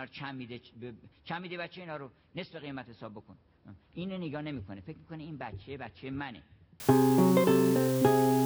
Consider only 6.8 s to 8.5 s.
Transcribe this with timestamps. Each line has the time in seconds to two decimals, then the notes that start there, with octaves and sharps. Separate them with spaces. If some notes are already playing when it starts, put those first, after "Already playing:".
6.89 C3 G#4
7.18 F#3
7.37 C5
7.47 C3 A4
7.76 C4
8.05 C3 G#4